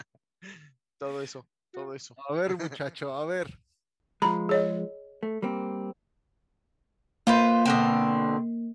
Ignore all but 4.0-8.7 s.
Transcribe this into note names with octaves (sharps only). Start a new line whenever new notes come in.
F3 G#3 A#5 B5
G#4 C#5 D#5
A3
G3 A#3 C4
A#3 F4 B4 C5
B2 D3 C4